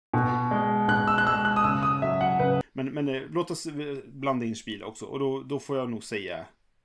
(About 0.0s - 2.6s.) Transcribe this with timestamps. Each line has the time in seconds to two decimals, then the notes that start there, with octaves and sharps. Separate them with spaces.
0.14 B2
0.51 G#3
0.88 B2 F#6
1.08 E6
1.18 F#6
1.26 G#3 E6
1.45 F#6
1.56 D#6
1.64 C#3 E6
1.83 D#6
2.02 F#3 E5
2.21 F#5
2.39 C#3 B4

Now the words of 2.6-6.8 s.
Men, men eh, låt oss eh, blanda in Spiel också. Och då, då får jag nog säga